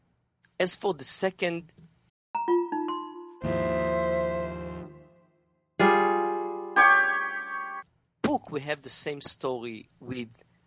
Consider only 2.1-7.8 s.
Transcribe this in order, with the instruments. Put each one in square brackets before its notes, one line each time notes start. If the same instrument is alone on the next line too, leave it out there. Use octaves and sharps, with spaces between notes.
[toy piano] A#5
F4
D#4
C6
[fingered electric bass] D#2 [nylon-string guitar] G#2 F3 E4 [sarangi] C5 [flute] E5
[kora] G3 F4 G#4
[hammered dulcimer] G4 C#5 G5